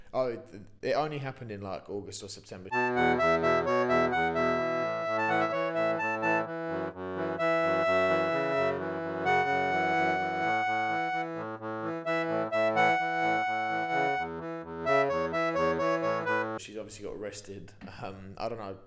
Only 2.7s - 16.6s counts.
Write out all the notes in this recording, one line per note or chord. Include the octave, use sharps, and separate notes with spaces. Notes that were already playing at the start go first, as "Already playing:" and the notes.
B2 A5
E2 F#5
E2 E5
B2 E5
B2 C#5
E2 E5
E2 F#5
B2 E5
E3
A2
A2
A5
E3 F#5
E5
E3 C#5
A2 E5
A2 A5
E3 A5
E3
F#2
F#2
E3
E3 E5
F#2
F#2
E3
C#3
F#2
E3
F#2
C#3 F#5
F#2
E3
F#2
E3
A2
A2
E3
E3
A2
A2
E3
E3 E5
A2
A2 E5
E3 F#5
E3
A2
A2
E3
C#3
E2
E3
E2
C#3 E5
E2 C#5
E3 E5
E2 C#5
E3 C#5
A2 C#5
A2 B4